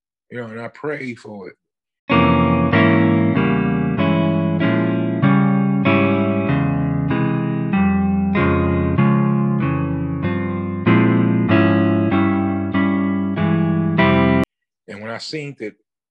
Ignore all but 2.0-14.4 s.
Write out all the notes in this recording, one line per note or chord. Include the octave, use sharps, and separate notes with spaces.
F2 C3 E3 A#3 C#4
G#2 E3 A#3 C#4 E4
E2 C#3 G3 A#3
G2 E3 G#3 C#4 E4
A#2 F3 G#3 C#4 E4
C#3 G3 C#4
G#2 G3 C#4 E4
E2 C#3 G#3
C3 E3 G#3
F2 C3 G3
F2 C#3 F3 G#3
C#3 F3 G#3
F2 C#3 E3
G2 F3 C4
A#2 F3 G#3 C4 E4
G#2 F3 C#4 E4
G2 G3 C#4 E4
G2 G3 C#4 E4
G2 E3 G#3 E4
F2 C3 G3 C4 E4